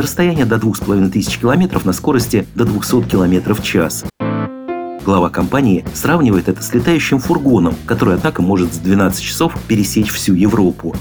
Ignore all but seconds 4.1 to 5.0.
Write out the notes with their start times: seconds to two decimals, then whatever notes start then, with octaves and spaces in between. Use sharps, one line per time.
4.20 A2 E3 A3 C4 D4
4.68 F4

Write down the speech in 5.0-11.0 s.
Глава компании сравнивает это с летающим фургоном, который, однако, может за 12 часов пересечь всю Европу.